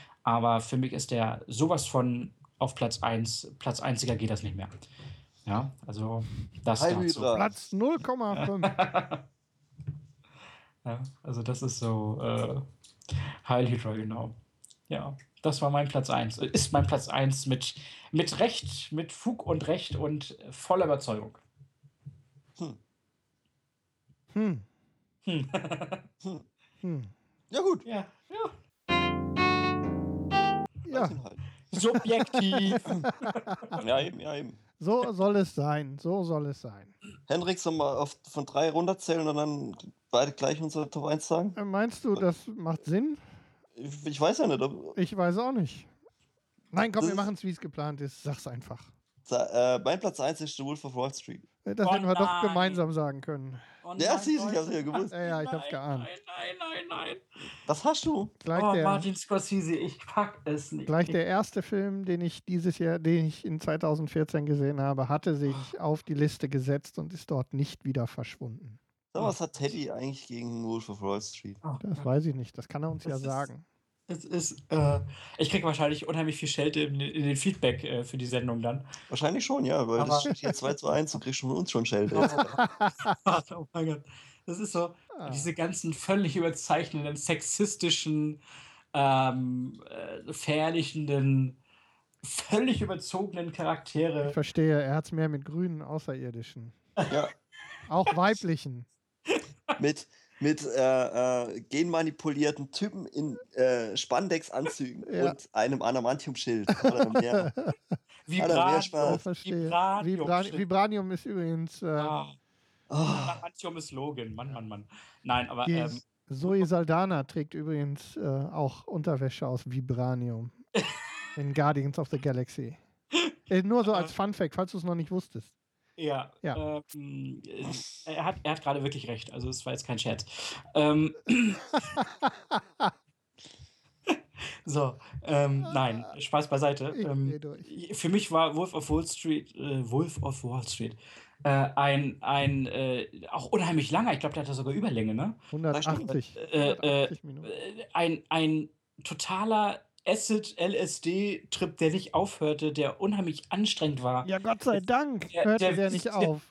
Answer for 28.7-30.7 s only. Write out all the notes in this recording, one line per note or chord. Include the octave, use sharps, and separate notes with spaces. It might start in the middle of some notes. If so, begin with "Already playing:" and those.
F2 D3 G3 C4 F4
G2 D3 F3 A3 D4 F#4
F2 D3 G3 C4 D#4
D#3 G#3 B3 E4 G4 A4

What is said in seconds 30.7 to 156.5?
Ja, Halt. Subjektiv. Ja, eben, ja, eben. so soll es sein. So soll es sein. Hendrik, soll mal auf, von drei runterzählen und dann beide gleich unsere Top 1 sagen? Äh, Meinst du, das macht Sinn? Ich, ich weiß ja nicht. Ob, Ich weiß auch nicht. Nein, komm, Das wir machen es, wie es geplant ist. Sag's einfach. Äh, mein Platz 1 ist The Wolf of Wall Street. Äh, Das Oh hätten wir doch nein. gemeinsam sagen können. Oh Ja, siehst du, ich hab's ja gewusst. Ja, ja, ich hab's Nein, geahnt. Nein, nein, nein, nein. Was hast du? Gleich, Oh, der, Martin Scorsese, ich pack es nicht. gleich der erste Film, den ich dieses Jahr, den ich in 2014 gesehen habe, hatte sich auf die Liste gesetzt und ist dort nicht wieder verschwunden. Mal, was hat Teddy eigentlich gegen Wolf of Wall Street? Oh, Das weiß ich nicht. Das kann er uns ja Das ist- sagen. Es ist, äh, ich krieg wahrscheinlich unheimlich viel Schelte in, in den Feedback äh, für die Sendung dann. Wahrscheinlich schon, ja, weil Aber- das steht hier 2 zu 1 und kriegst von uns schon Schelte. oh mein Gott. Das ist so, Ah. diese ganzen völlig überzeichnenden, sexistischen, ähm, äh, verherrlichenden, völlig überzogenen Ich Charaktere. verstehe, er hat es mehr mit grünen Außerirdischen. ja, Auch weiblichen. mit, mit äh, äh, genmanipulierten Typen in äh, Spandex-Anzügen Ja. und einem Adamantium-Schild. Verstehe. Vibranium. Vibra Vibranium ist übrigens äh, Ah, Oh, ist Logan. Mann, Mann, Mann. Nein, aber ähm, Zoe Saldana trägt übrigens äh, auch Unterwäsche aus Vibranium in Guardians of the Galaxy. Äh, nur so als Fun Fact, falls du es noch nicht wusstest. Ja, Ja. Ähm, äh, er hat, er hat gerade wirklich recht. Also es war jetzt kein Scherz. Ähm, so, ähm, nein, Spaß beiseite. Ähm, für mich war Wolf of Wall Street, äh, Wolf of Wall Street, äh, ein, ein äh, auch unheimlich langer, ich glaube, der hatte sogar Überlänge, ne? 180. Äh, 180 Minuten. Äh, ein, ein totaler Acid-LSD-Trip, der nicht aufhörte, der unheimlich anstrengend war. Ja, Gott sei Dank Der- hörte der- der, nicht der- auf.